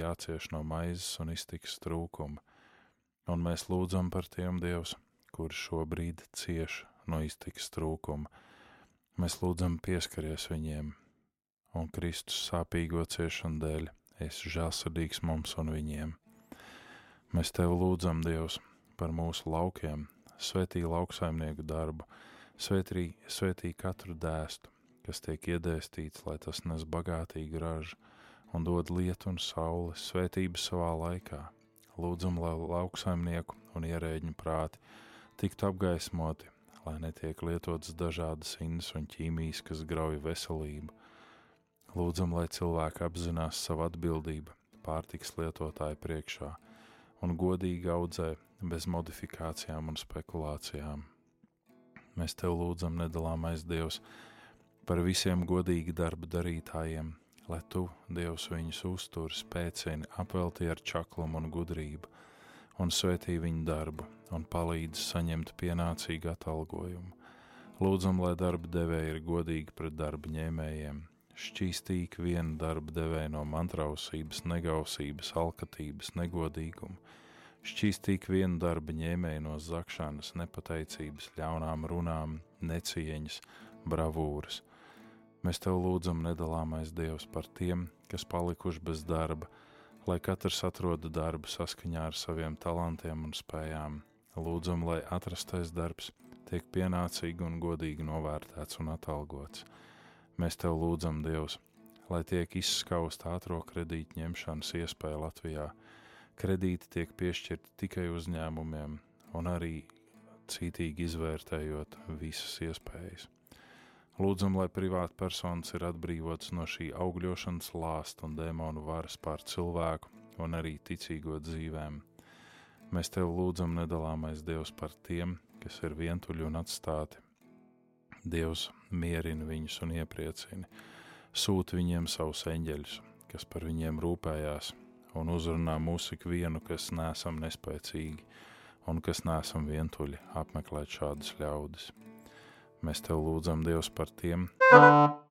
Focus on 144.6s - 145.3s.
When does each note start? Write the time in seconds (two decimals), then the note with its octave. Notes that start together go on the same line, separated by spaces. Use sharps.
144.61 C5
144.71 D3 B3 B4
144.81 B4